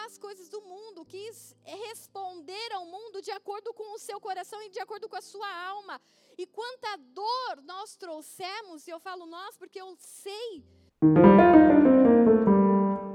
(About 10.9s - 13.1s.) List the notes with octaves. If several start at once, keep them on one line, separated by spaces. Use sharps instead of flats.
D#3
F3
G3
F4
D#4
D4
C4
A#3
A3
G3